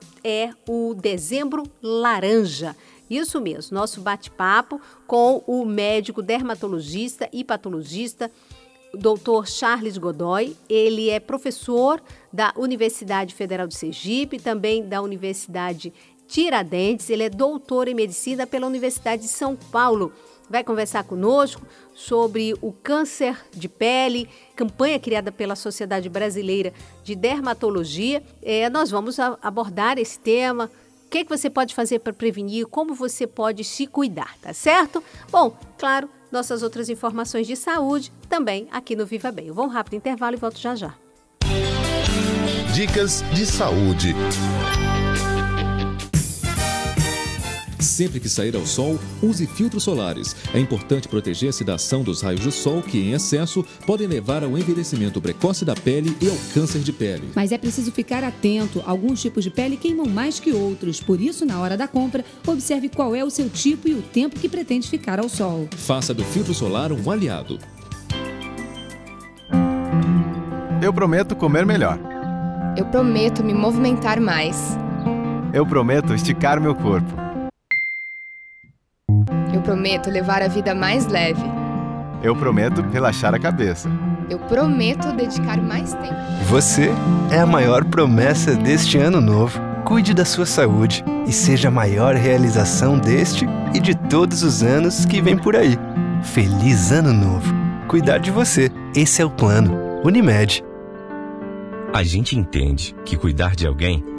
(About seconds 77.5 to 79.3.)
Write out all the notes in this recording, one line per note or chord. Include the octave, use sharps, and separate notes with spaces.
C7
G#2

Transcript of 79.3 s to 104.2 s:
Eu prometo levar a vida mais leve. Eu prometo relaxar a cabeça. Eu prometo dedicar mais tempo. Você é a maior promessa deste ano novo. Cuide da sua saúde e seja a maior realização deste e de todos os anos que vem por aí. Feliz Ano Novo! Cuidar de você, esse é o plano. Unimed. A gente entende que cuidar de alguém